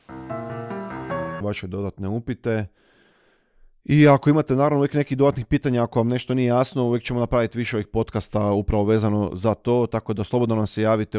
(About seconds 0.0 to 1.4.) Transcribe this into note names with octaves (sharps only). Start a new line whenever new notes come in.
C2
A#2 E5
A#2
G3
C2
E2 C#5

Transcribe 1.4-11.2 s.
vaše dodatne upite. I ako imate naravno uvijek nekih dodatnih pitanja, ako vam nešto nije jasno, uvijek ćemo napraviti više ovih podcasta upravo vezano za to, tako da slobodno nam se javite